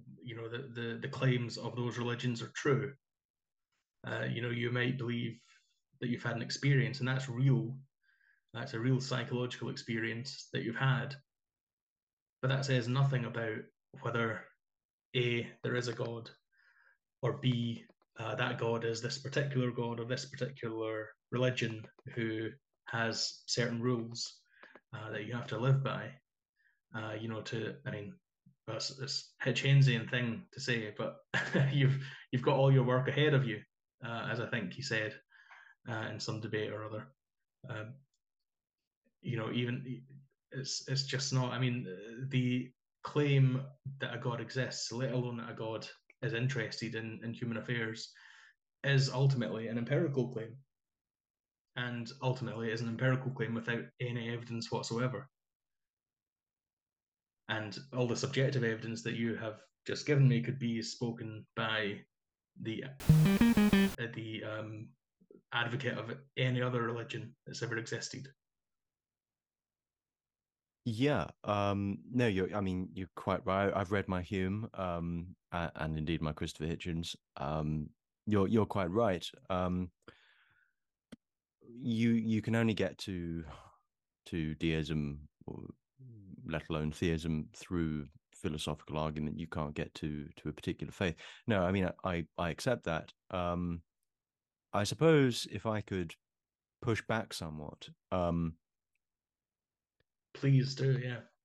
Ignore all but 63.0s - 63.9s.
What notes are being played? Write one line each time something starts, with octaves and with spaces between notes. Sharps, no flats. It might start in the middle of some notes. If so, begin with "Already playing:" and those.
D#3
G3
A#3
G#3
G3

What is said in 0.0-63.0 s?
you know, the, the the claims of those religions are true. Uh, you know, you might believe that you've had an experience, and that's real. That's a real psychological experience that you've had. But that says nothing about whether A, there is a God, or B, uh, that God is this particular God of this particular religion who has certain rules uh, that you have to live by. Uh, you know, to I mean, it's, it's Hitchensian thing to say, but you've you've got all your work ahead of you, uh, as I think he said uh, in some debate or other. Um, you know, even it's it's just not. I mean, the claim that a god exists, let alone that a god is interested in, in human affairs, is ultimately an empirical claim. and ultimately is an empirical claim without any evidence whatsoever. And all the subjective evidence that you have just given me could be spoken by the